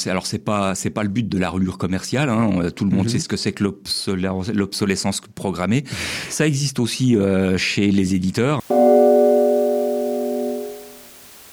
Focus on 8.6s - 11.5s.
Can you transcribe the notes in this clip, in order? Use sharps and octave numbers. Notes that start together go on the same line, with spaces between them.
B3 F#4 G#4 D5 F5 F#5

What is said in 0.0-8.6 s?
Alors, c'est pas c'est pas le but de la relure commerciale. Hein. Tout le monde mhm. sait ce que c'est que l'obsolescence programmée. Ça existe aussi euh, chez les éditeurs.